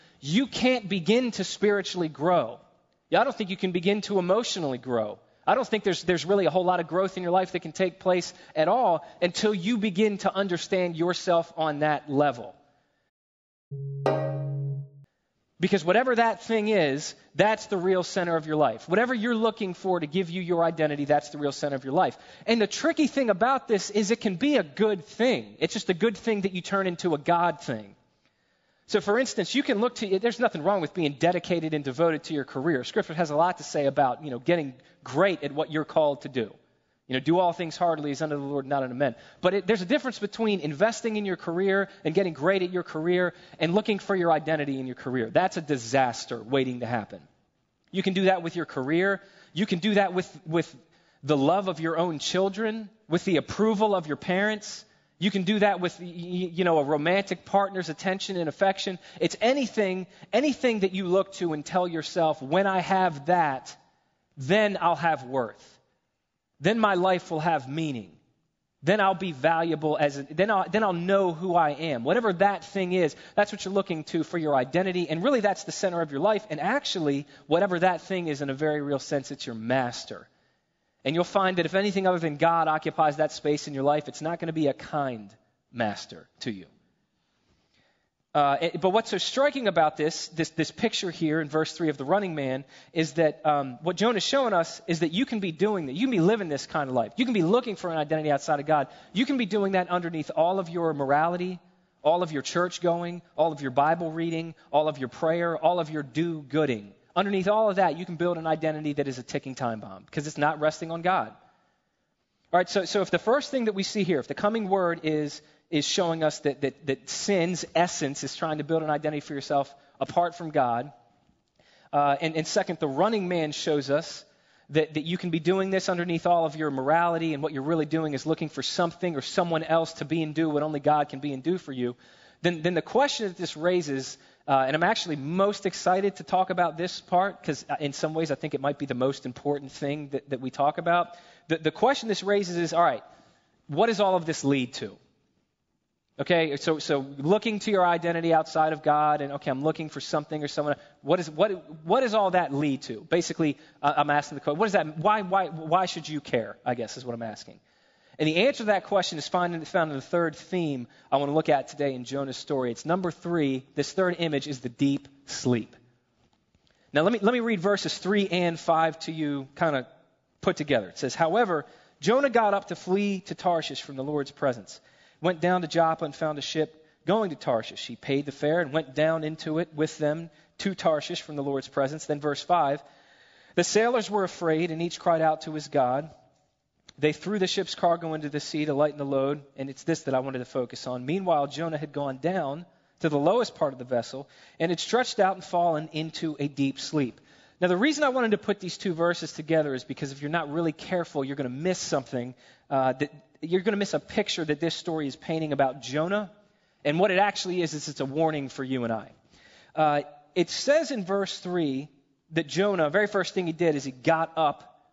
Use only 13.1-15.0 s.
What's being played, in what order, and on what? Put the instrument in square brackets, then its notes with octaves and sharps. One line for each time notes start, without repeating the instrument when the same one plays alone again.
[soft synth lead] C#3
[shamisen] D#3 C#5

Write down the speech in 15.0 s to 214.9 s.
Because whatever that thing is, that's the real center of your life. Whatever you're looking for to give you your identity, that's the real center of your life. And the tricky thing about this is it can be a good thing. It's just a good thing that you turn into a God thing. So, for instance, you can look to, there's nothing wrong with being dedicated and devoted to your career. Scripture has a lot to say about, you know, getting great at what you're called to do. You know, do all things heartily as unto the Lord, not unto men. But it, there's a difference between investing in your career and getting great at your career and looking for your identity in your career. That's a disaster waiting to happen. You can do that with your career. You can do that with, with the love of your own children, with the approval of your parents. You can do that with, you know, a romantic partner's attention and affection. It's anything, anything that you look to and tell yourself, when I have that, then I'll have worth. Then my life will have meaning. Then I'll be valuable as, a, then I'll, then I'll know who I am. Whatever that thing is, that's what you're looking to for your identity. And really, that's the center of your life. And actually, whatever that thing is, in a very real sense, it's your master. And you'll find that if anything other than God occupies that space in your life, it's not going to be a kind master to you. Uh, but what's so striking about this, this, this picture here in verse 3 of the running man, is that um, what Jonah's showing us is that you can be doing that. You can be living this kind of life. You can be looking for an identity outside of God. You can be doing that underneath all of your morality, all of your church going, all of your Bible reading, all of your prayer, all of your do gooding. Underneath all of that, you can build an identity that is a ticking time bomb because it's not resting on God. All right, so, so if the first thing that we see here, if the coming word is, is showing us that, that, that sin's essence is trying to build an identity for yourself apart from God, uh, and, and second, the running man shows us that, that you can be doing this underneath all of your morality, and what you're really doing is looking for something or someone else to be and do what only God can be and do for you, then, then the question that this raises uh, and I'm actually most excited to talk about this part because, uh, in some ways, I think it might be the most important thing that, that we talk about. The, the question this raises is all right, what does all of this lead to? Okay, so, so looking to your identity outside of God, and okay, I'm looking for something or someone. What, is, what, what does all that lead to? Basically, uh, I'm asking the question, what does that, why, why, why should you care? I guess is what I'm asking. And the answer to that question is found in, found in the third theme I want to look at today in Jonah's story. It's number three. This third image is the deep sleep. Now, let me, let me read verses 3 and 5 to you, kind of put together. It says, However, Jonah got up to flee to Tarshish from the Lord's presence, went down to Joppa and found a ship going to Tarshish. He paid the fare and went down into it with them to Tarshish from the Lord's presence. Then, verse 5 The sailors were afraid, and each cried out to his God. They threw the ship's cargo into the sea to lighten the load, and it's this that I wanted to focus on. Meanwhile, Jonah had gone down to the lowest part of the vessel and had stretched out and fallen into a deep sleep. Now, the reason I wanted to put these two verses together is because if you're not really careful, you're going to miss something. Uh, that you're going to miss a picture that this story is painting about Jonah, and what it actually is is it's a warning for you and I. Uh, it says in verse three that Jonah, very first thing he did is he got up